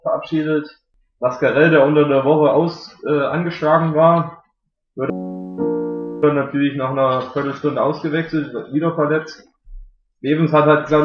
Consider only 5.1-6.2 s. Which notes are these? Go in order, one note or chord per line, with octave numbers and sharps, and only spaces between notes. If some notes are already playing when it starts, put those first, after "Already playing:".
Already playing: F#3 A#3 C#4
F3 A#3 D4 F4 A#4